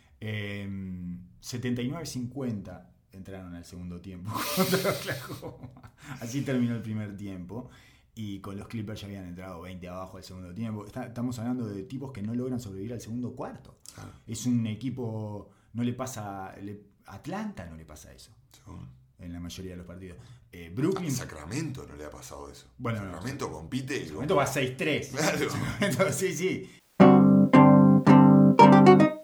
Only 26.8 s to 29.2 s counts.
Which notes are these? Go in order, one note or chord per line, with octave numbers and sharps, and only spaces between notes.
G2 D3 G3 C4 F#4
G2 D3 G3 C4
G2 D3 G3 C4
G2 D3 G3 C4 A#4
G4
F#4
D#4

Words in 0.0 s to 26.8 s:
Eh, 79-50 entraron al segundo tiempo contra Oklahoma. Así terminó el primer tiempo. Y con los Clippers ya habían entrado 20 abajo al segundo tiempo. Está- estamos hablando de tipos que no logran sobrevivir al segundo cuarto. Claro. Es un equipo. No le pasa. le- Atlanta no le pasa eso Según- en la mayoría de los partidos. Eh, A Brooklyn. Sacramento no le ha pasado eso. Bueno, no. Sacramento compite y Sacramento va 6-3. Claro. Sacramento, sí, sí.